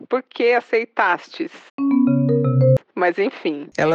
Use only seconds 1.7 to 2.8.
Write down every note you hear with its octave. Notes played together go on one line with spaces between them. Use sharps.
C#4
B3
C#3
A#4
C3
C5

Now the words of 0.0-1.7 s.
Por que aceitastes?